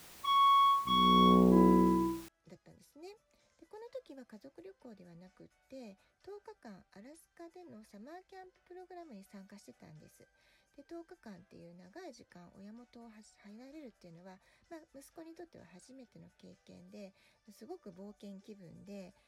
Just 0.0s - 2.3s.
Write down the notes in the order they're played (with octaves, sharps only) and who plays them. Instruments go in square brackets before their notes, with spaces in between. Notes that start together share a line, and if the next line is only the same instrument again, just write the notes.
[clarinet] C#6
[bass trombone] B1 [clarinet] C#6
[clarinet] E4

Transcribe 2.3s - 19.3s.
だったんですね。でこの時は家族旅行ではなくって10日間アラスカでのサマーキャンププログラムに参加してたんです。で10日間っていう長い時間親元を入られるっていうのは、まあ、息子にとっては初めての経験ですごく冒険気分で